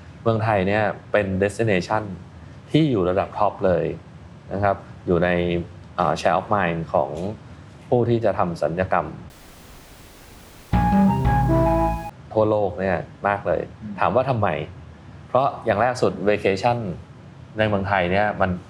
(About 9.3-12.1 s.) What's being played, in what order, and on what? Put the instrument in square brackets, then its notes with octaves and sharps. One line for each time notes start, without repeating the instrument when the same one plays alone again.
[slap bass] A#1 F#2 [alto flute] G#5
[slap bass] E2 [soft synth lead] G3
[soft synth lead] C3 [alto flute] A#5
[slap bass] A1 [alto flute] G#5
[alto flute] E4
[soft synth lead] G#5